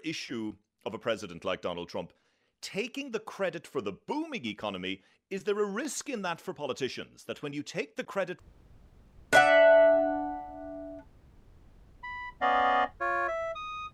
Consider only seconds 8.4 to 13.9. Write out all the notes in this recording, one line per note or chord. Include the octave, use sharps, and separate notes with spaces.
D4 E5 F#5
B5
B3 C#4 D5 D#5 F5
F4 C#5
E5
D#6